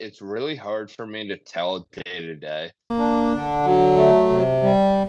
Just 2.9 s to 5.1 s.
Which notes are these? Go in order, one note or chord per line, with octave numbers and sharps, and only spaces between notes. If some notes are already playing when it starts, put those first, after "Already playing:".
Already playing: A#3
D4
D3
F#3
A3
C3
G3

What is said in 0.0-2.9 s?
It's really hard for me to tell day to day.